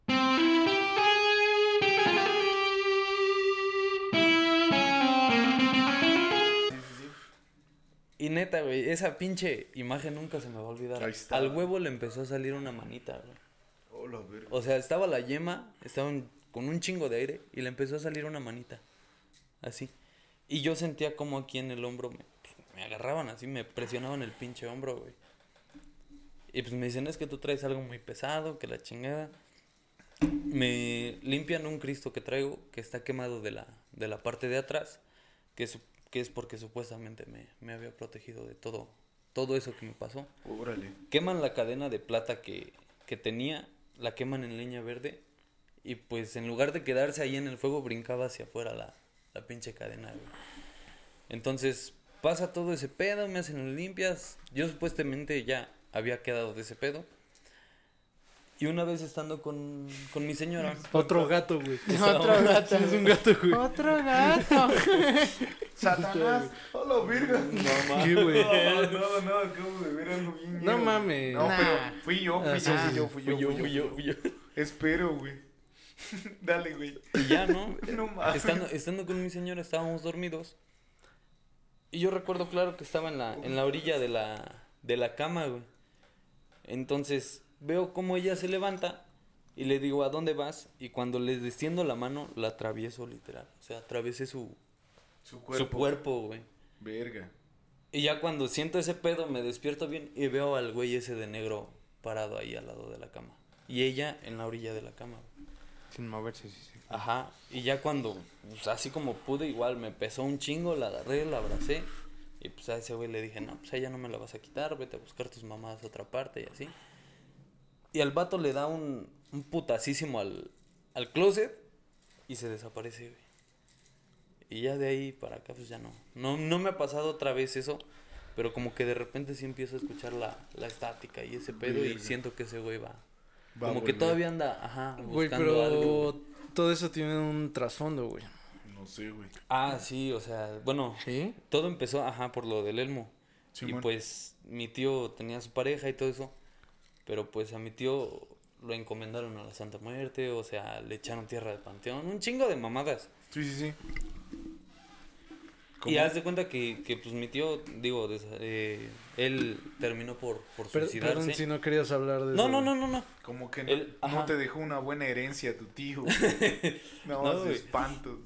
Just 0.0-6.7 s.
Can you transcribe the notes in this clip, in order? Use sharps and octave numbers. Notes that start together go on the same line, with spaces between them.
C4
E4
G4
G#4
G4
G#4
F4
G4
G#4
G4
E4
C#4
C4
A#3
C4
C4
C4
C#4
E4
F4
G#4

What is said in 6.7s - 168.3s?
sí, sí, sí. Y neta, güey, esa pinche imagen nunca se me va a olvidar. Ahí está. Al huevo le empezó a salir una manita, güey. Hola, verga. O sea, estaba la yema, estaba un- con un chingo de aire y le empezó a salir una manita. Así. Y yo sentía como aquí en el hombro me, me agarraban así, me presionaban el pinche hombro, güey. Y pues me dicen, es que tú traes algo muy pesado, que la chingada. Me limpian un Cristo que traigo, que está quemado de la, de la parte de atrás, que es, que es porque supuestamente me, me había protegido de todo, todo eso que me pasó. Órale. Queman la cadena de plata que, que tenía, la queman en leña verde. Y pues en lugar de quedarse ahí en el fuego, brincaba hacia afuera la, la pinche cadena, güey. Entonces pasa todo ese pedo, me hacen limpias. Yo supuestamente ya había quedado de ese pedo. Y una vez estando con, con mi señora, Otro gato, güey. Otro gato. Es un gato, güey. Otro gato. Satanás. Hola, verga. ¿Qué, güey? No, no, no, acabo de ver algo bien. No mames. No, Nah. pero fui yo, fui Ah, yo, sí, fui yo, fui yo, fui yo, fui yo. Espero, güey. Dale, güey. Y ya, ¿no? No mames. Estando, estando con mi señora, estábamos dormidos. Y yo recuerdo claro que estaba en la, en la orilla de la, de la cama, güey. Entonces veo cómo ella se levanta y le digo, ¿a dónde vas? Y cuando le desciendo la mano, la atravieso literal. O sea, atravesé su, Su su cuerpo, güey. Verga. Y ya cuando siento ese pedo, me despierto bien y veo al güey ese de negro parado ahí al lado de la cama. Y ella en la orilla de la cama. Sin moverse, sí, sí. Ajá, y ya cuando, pues así como pude, igual me pesó un chingo, la agarré, la abracé. Y pues a ese güey le dije, no, pues a ella no me la vas a quitar, vete a buscar tus mamadas a otra parte y así. Y al vato le da un, un putacísimo al, al closet y se desaparece, güey. Y ya de ahí para acá, pues ya no. No, no me ha pasado otra vez eso, pero como que de repente sí empiezo a escuchar la, la estática y ese pedo y siento que ese güey va. Como que todavía anda, ajá, Güey, buscando pero algo. todo eso tiene un trasfondo, güey. No sé, güey. Ah, sí, o sea, bueno, ¿Sí? todo empezó, ajá, por lo del Elmo. y pues mi tío tenía su pareja y todo eso, pero pues a mi tío lo encomendaron a la Santa Muerte, o sea, le echaron tierra de panteón, un chingo de mamadas. Sí, sí, sí. Y haz de cuenta que, que pues mi tío, digo, des- eh, él terminó por, por suicidarse. perdón si no querías hablar de no, eso, no, no, no, no. Como que no, Él- no ajá. te dejó una buena herencia tu tío. no, No, espanto.